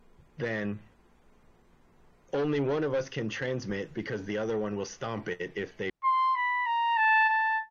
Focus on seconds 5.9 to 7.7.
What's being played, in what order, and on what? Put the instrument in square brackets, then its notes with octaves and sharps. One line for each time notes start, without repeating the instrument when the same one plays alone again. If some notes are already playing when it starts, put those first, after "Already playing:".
[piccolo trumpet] C6
B5
A#5
A5
A5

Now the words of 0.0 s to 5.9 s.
then only one of us can transmit because the other one will stomp it if they